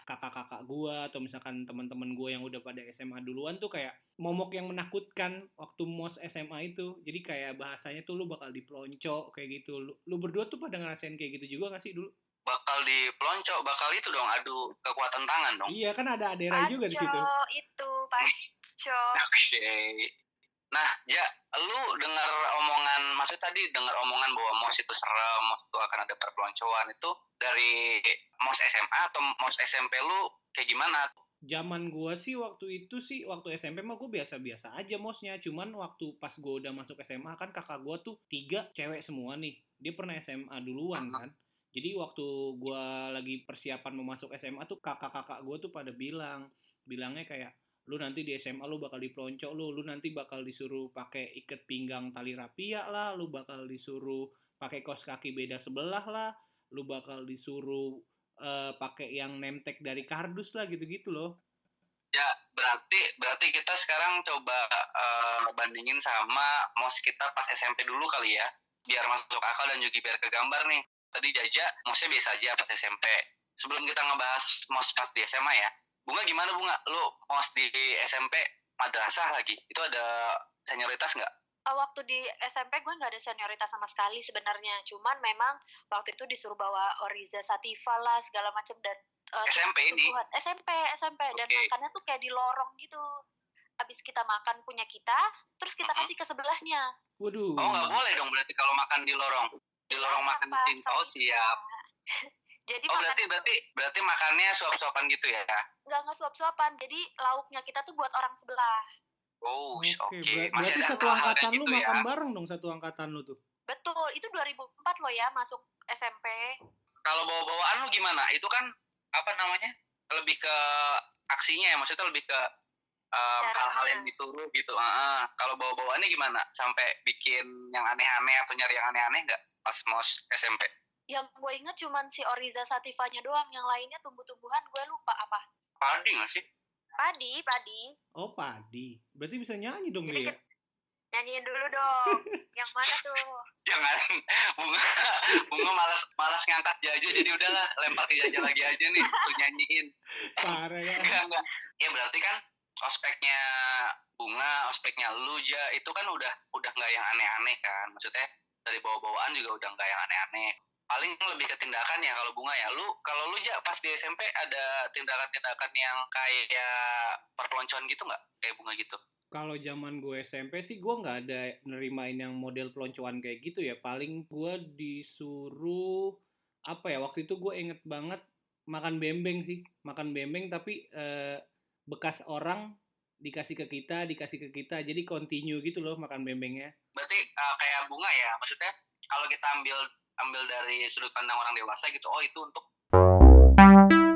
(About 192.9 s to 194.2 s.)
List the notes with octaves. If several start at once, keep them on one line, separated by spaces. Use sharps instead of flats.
F#2
C2
G3
E4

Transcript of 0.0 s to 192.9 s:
kakak-kakak gue atau misalkan teman-teman gue yang udah pada SMA duluan tuh kayak momok yang menakutkan waktu mos SMA itu. Jadi kayak bahasanya tuh lu bakal dipelonco kayak gitu. Lu, lu berdua tuh pada ngerasain kayak gitu juga gak sih dulu? Bakal di pelonco, bakal itu dong adu kekuatan tangan dong. Iya kan ada daerah juga di situ. Itu, Paco. Oke. Nah, Ja, lu dengar omongan, maksud tadi dengar omongan bahwa MOS itu serem, MOS itu akan ada perpeloncoan itu dari MOS SMA atau MOS SMP lu kayak gimana? Zaman gua sih waktu itu sih waktu SMP mah gue biasa-biasa aja mosnya. Cuman waktu pas gua udah masuk SMA kan kakak gua tuh tiga cewek semua nih. Dia pernah SMA duluan kan. Jadi waktu gua lagi persiapan mau masuk SMA tuh kakak-kakak gua tuh pada bilang, bilangnya kayak lu nanti di SMA lu bakal dipelonco lu, lu nanti bakal disuruh pakai iket pinggang tali rapia lah, lu bakal disuruh pakai kos kaki beda sebelah lah, lu bakal disuruh eh, pakai yang nemtek dari kardus lah gitu-gitu loh. Ya, berarti berarti kita sekarang coba eh, bandingin sama MOS kita pas SMP dulu kali ya. Biar masuk akal dan juga biar kegambar nih. Tadi Jaja, MOSnya biasa aja pas SMP. Sebelum kita ngebahas MOS pas di SMA ya. Bunga gimana Bunga? Lu MOS di SMP madrasah lagi. Itu ada senioritas nggak? Eh, waktu di SMP gue nggak ada senioritas sama sekali sebenarnya. Cuman memang waktu itu disuruh bawa Oriza Sativa lah segala macam dan eh, SMP ini? SMP SMP dan Oke. makannya tuh kayak di lorong gitu. Abis kita makan punya kita, terus kita kasih ke sebelahnya. Waduh. Oh nggak boleh dong berarti kalau makan di lorong. Di lorong makan Apa? di Oh siap. Jadi Oh makan berarti berarti berarti makannya suap-suapan gitu ya? nggak nggak suap-suapan. Jadi lauknya kita tuh buat orang sebelah. Oh, Oke, ber- Masih berarti ada satu angkatan kayak lu gitu makan ya. bareng dong satu angkatan lu tuh. Betul, itu 2004 loh ya masuk SMP. kalau bawa-bawaan lu gimana? Itu kan apa namanya? Lebih ke aksinya ya, maksudnya lebih ke um, hal-hal yang disuruh gitu. Ah, ah. Kalau bawa-bawaannya gimana? Sampai bikin yang aneh-aneh atau nyari yang aneh-aneh nggak pas mos SMP? Yang gue inget cuman si Oriza Sativanya doang, yang lainnya tumbuh-tumbuhan gue lupa apa. Padi nggak sih? Padi, padi. Oh, padi. Berarti bisa nyanyi dong Jadi dia. kan- Nyanyiin dulu dong. yang mana tuh? Jangan bunga bunga malas malas ngangkat jaja jadi udahlah lempar ke jaja lagi aja nih tuh nyanyiin. Parah ya. Enggak, enggak. Ya berarti kan ospeknya bunga, ospeknya lu ja itu kan udah udah nggak yang aneh-aneh kan. Maksudnya dari bawa-bawaan juga udah nggak yang aneh-aneh. Paling lebih ke tindakan ya kalau bunga ya. Lu kalau lu ja pas di SMP ada tindakan-tindakan yang kayak perpeloncoan gitu nggak? Kayak bunga gitu. Kalau zaman gue SMP sih gue nggak ada nerimain yang model peloncoan kayak gitu ya. Paling gue disuruh apa ya waktu itu gue inget banget makan bembeng sih, makan bembeng tapi eh, bekas orang dikasih ke kita, dikasih ke kita, jadi continue gitu loh makan bembengnya. Berarti uh, kayak bunga ya. Maksudnya kalau kita ambil ambil dari sudut pandang orang dewasa gitu, oh itu untuk